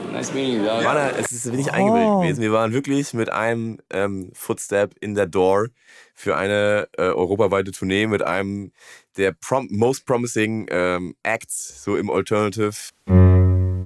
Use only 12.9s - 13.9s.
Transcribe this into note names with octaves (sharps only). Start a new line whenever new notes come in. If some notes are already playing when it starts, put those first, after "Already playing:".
F#2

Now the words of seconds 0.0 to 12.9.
Nice meeting you, dog. Mann, es ist wenig eingebildet oh. gewesen. Wir waren wirklich mit einem ähm, Footstep in der Door für eine äh, europaweite Tournee mit einem der prom most promising ähm, Acts so im Alternative.